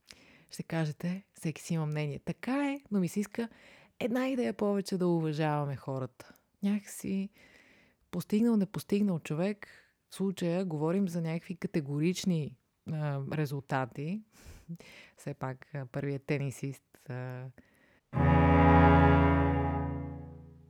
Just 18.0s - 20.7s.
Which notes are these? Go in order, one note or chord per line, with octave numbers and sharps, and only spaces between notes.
E2 C#3